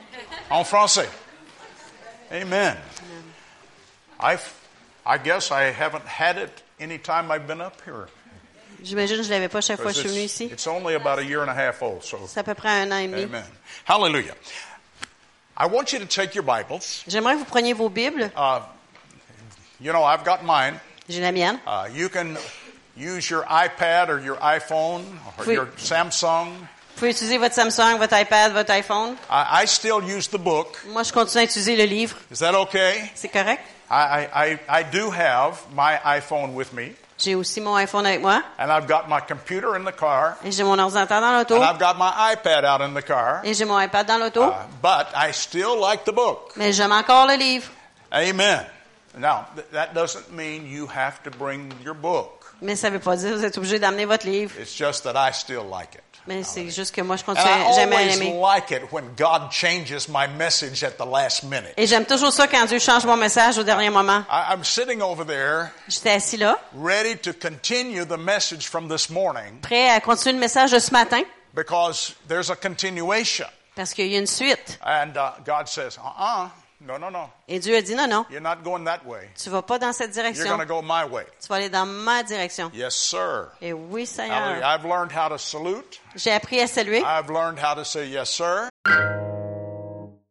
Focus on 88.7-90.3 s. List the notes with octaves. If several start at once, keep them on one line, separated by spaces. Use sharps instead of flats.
G#2 E3 G#3 F6 G6 B6